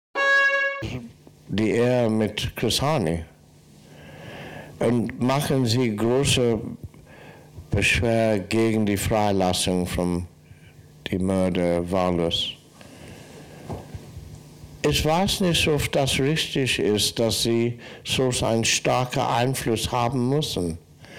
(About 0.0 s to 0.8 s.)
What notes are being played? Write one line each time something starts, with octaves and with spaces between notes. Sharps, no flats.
C#5